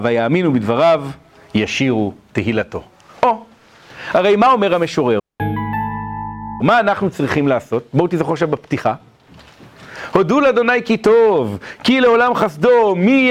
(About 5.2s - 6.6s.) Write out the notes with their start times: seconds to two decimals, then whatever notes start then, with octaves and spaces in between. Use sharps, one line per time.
5.40 G#1 G#2 D#3 A3 G#5
5.56 B5
5.73 A5